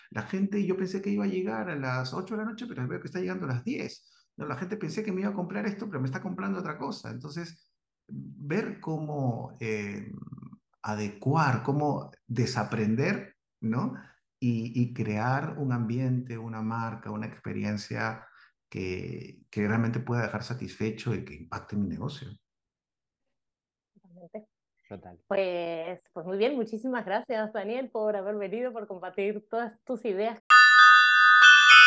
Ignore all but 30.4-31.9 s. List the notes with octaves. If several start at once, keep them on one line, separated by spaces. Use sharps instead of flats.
D#6 F#6 A6
G6
D6 F#6 G6 E7 G7
D#6 E6 C#7 D#7 G7